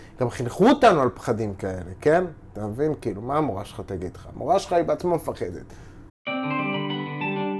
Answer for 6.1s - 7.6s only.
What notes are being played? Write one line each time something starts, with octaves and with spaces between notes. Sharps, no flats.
C4 D5
D3
C5
G3 D5
D3 B5
B3 B5
D3
G3 A5
D4